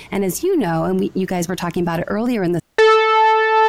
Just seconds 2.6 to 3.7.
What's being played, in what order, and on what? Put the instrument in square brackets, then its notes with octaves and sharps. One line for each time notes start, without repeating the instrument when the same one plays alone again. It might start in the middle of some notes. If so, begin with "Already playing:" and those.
[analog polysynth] A4